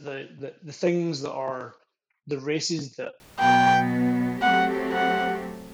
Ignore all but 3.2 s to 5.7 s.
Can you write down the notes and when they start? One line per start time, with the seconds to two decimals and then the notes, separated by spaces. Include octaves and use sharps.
3.39 B2 F#3 B3 G5
4.41 F#3 A3 C4 G4 F#5
4.93 F#5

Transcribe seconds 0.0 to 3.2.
the the, the things that are the races that,